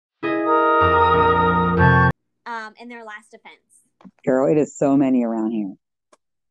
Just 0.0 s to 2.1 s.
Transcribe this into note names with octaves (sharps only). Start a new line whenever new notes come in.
E4 G#4 D#5
A#4 D#6
F2 A#5 D6
A#1
F2 C3 A5 C#6 G6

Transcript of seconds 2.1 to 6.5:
um, and their last offense. Girl, it is so many around here.